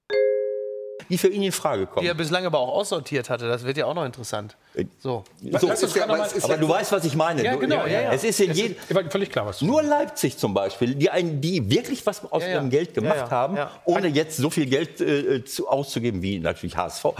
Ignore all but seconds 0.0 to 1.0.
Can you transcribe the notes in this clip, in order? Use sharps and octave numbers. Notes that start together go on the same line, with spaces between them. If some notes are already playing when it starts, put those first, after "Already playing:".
G#4 C5